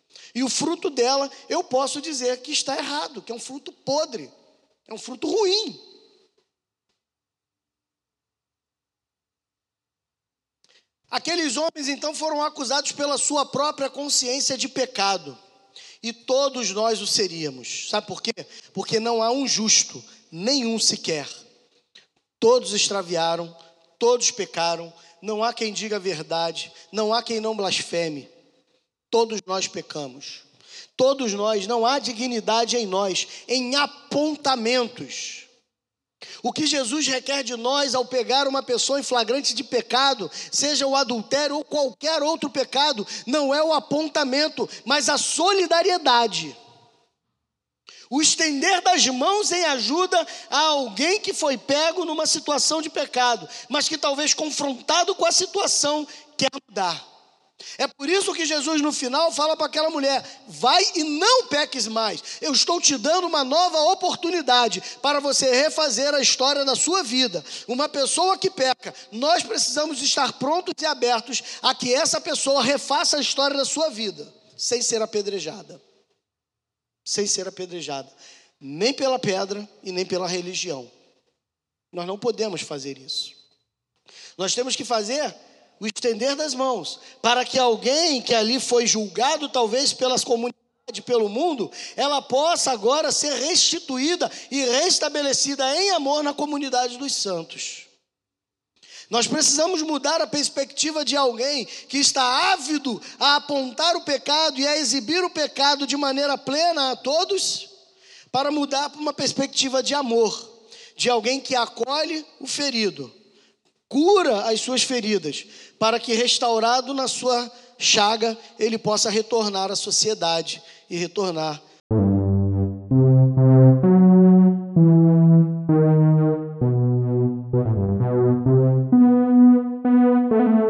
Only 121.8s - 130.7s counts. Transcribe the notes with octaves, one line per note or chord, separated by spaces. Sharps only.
A2
G2
C3
C3
F#3
E3
D#3
B2
B2
A2
G2
G2
B2
C3
B3
B3
A3
B3
A3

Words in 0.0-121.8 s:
E o fruto dela, eu posso dizer que está errado, que é um fruto podre, é um fruto ruim. Aqueles homens então foram acusados pela sua própria consciência de pecado. E todos nós o seríamos. Sabe por quê? Porque não há um justo, nenhum sequer. Todos extraviaram, todos pecaram, não há quem diga a verdade, não há quem não blasfeme. Todos nós pecamos. Todos nós, não há dignidade em nós, em apontamentos. O que Jesus requer de nós ao pegar uma pessoa em flagrante de pecado, seja o adultério ou qualquer outro pecado, não é o apontamento, mas a solidariedade. O estender das mãos em ajuda a alguém que foi pego numa situação de pecado, mas que talvez confrontado com a situação quer mudar. É por isso que Jesus no final fala para aquela mulher: vai e não peques mais. Eu estou te dando uma nova oportunidade para você refazer a história da sua vida. Uma pessoa que peca, nós precisamos estar prontos e abertos a que essa pessoa refaça a história da sua vida, sem ser apedrejada. Sem ser apedrejada, nem pela pedra e nem pela religião. Nós não podemos fazer isso. Nós temos que fazer o estender das mãos, para que alguém que ali foi julgado, talvez pelas comunidades, pelo mundo, ela possa agora ser restituída e restabelecida em amor na comunidade dos santos. Nós precisamos mudar a perspectiva de alguém que está ávido a apontar o pecado e a exibir o pecado de maneira plena a todos, para mudar para uma perspectiva de amor, de alguém que acolhe o ferido, cura as suas feridas, para que, restaurado na sua chaga, ele possa retornar à sociedade e retornar